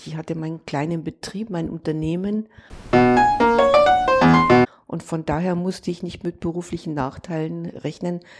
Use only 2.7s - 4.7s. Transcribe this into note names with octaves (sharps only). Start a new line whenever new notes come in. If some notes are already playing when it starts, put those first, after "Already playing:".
B2
G#5
A#3
C#5
D5
F#5
C5
E2
C6
B2